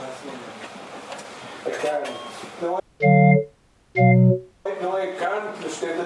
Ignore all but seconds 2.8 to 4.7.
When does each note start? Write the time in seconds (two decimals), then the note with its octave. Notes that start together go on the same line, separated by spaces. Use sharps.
3.02 D3 F#3 F5
3.96 B2 F#3 F5